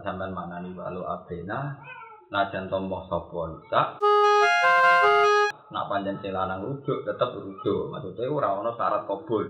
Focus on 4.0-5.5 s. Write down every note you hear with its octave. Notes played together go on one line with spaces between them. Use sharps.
G#4
G#5
F5
C5
F5
G#4
G#5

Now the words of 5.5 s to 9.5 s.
nak panjang celanang rujuk tetep rujuk. Maksudnya ora ono syarat kabul.